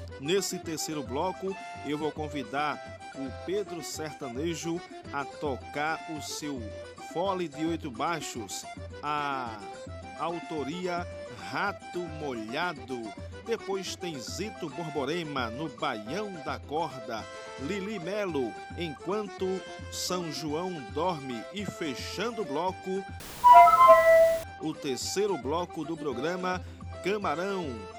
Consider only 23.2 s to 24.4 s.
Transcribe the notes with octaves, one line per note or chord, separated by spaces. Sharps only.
B5
F5
E6
C6
E5